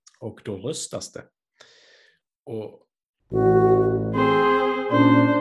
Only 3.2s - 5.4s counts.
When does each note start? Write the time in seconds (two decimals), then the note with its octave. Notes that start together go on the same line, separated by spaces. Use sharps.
3.32 A1 F#4
4.15 C4 G#4 C5
4.91 A#2 C#4 D4 C5 D5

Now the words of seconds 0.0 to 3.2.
Och då röstas det. Och